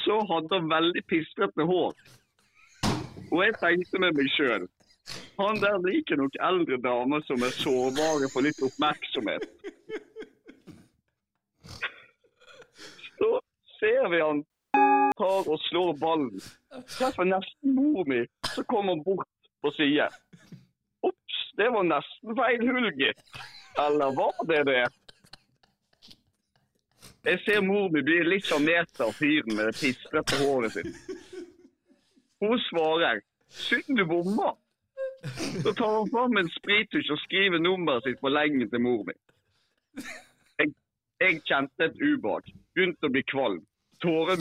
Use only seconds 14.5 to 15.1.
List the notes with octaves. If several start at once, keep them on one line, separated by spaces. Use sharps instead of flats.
C#4 G4 G#5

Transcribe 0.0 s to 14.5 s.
så hadde han veldig pistrete hår. Og jeg tenkte med meg sjøl han der liker nok eldre damer som er sårbare for litt oppmerksomhet. Så ser vi han